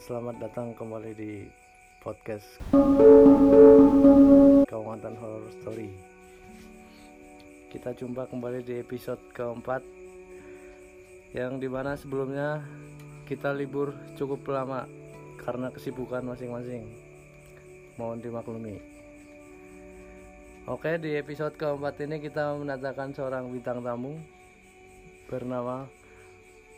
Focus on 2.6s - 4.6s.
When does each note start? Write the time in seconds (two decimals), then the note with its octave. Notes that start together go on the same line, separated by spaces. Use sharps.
2.73 C#4
3.00 A4
3.26 C#4
3.53 A4
3.79 C#4
4.04 C#4
4.32 C#4